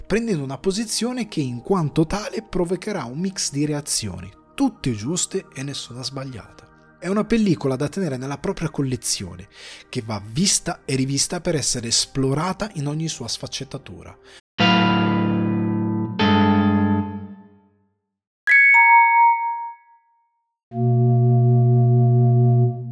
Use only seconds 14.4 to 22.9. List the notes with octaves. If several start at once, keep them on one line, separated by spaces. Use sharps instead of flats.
A2 F#3 B4 F5
G2 G#3 A4
G#6 B6 C#7
A#5
B2 A#3